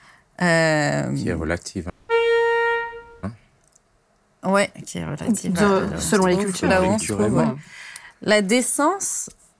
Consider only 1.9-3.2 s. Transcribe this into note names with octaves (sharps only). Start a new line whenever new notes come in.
A#4